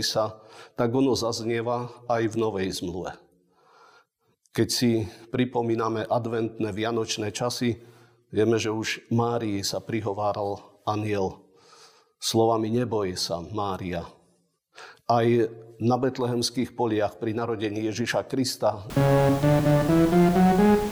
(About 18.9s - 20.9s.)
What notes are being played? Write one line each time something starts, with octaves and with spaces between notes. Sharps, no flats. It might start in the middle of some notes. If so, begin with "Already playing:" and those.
C#3
D3
D3
E3
F3
F#3
G#3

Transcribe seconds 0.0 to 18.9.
sa, tak ono zaznieva aj v novej zmluve. Keď si pripomíname adventné vianočné časy, vieme, že už Márii sa prihováral aniel slovami neboj sa, Mária. Aj na betlehemských poliach pri narodení Ježiša Krista